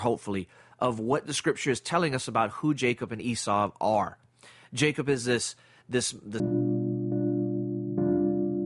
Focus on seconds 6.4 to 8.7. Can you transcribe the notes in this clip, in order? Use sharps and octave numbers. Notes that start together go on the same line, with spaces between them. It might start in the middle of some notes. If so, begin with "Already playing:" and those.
Already playing: B2 G3 D4 F4
B2 G3 D4 F4
F2 C3 G3 D4 F4